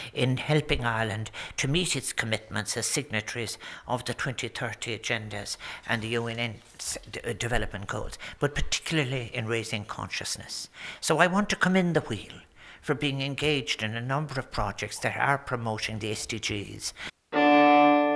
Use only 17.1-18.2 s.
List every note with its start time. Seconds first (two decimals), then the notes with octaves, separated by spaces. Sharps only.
17.34 D3 D4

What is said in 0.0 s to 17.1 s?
in helping Ireland to meet its commitments as signatories of the 2030 agendas and the UN uh, development goals, but particularly in raising consciousness. So I want to commend the wheel for being engaged in a number of projects that are promoting the SDGs,